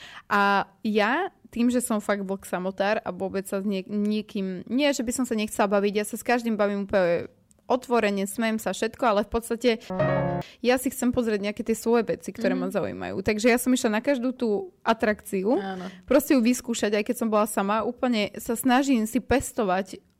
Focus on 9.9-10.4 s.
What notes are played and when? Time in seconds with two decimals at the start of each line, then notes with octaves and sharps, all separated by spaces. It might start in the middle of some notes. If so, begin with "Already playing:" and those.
Already playing: F#3
9.99 C#2 D#5
10.08 C#5
10.16 F3